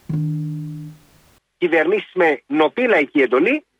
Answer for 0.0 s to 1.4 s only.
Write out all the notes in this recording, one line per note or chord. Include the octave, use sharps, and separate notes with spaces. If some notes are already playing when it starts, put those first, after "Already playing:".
D#3 D4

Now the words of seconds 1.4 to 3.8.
κυβερνήσεις με νοπή λαϊκή εντολή,